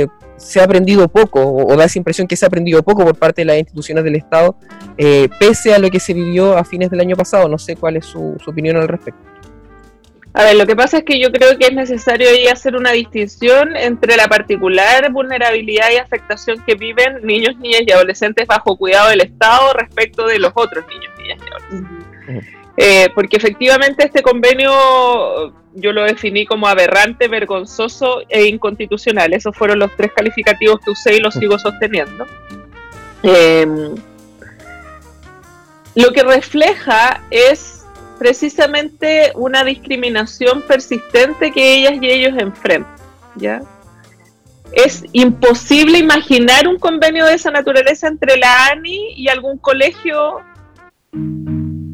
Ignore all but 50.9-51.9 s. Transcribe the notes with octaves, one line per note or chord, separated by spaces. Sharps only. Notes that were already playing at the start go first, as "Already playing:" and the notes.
F#2 D#3 A3 D#4
F#2 D#3 A#3 D#4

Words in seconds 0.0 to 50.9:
se ha aprendido poco o, da esa impresión que se ha aprendido poco por parte de las instituciones del Estado, pese a lo que se vivió a fines del año pasado. No sé cuál es su opinión al respecto. A ver, lo que pasa es que yo creo que es necesario ahí hacer una distinción entre la particular vulnerabilidad y afectación que viven niños, niñas y adolescentes bajo cuidado del Estado respecto de los otros niños, niñas y adolescentes. Eh, porque efectivamente este convenio yo lo definí como aberrante, vergonzoso e inconstitucional. Esos fueron los tres calificativos que usé y los sigo sosteniendo. Em, lo que refleja es precisamente una discriminación persistente que ellas y ellos enfrentan. ¿ya? Es imposible imaginar un convenio de esa naturaleza entre la ANI y algún colegio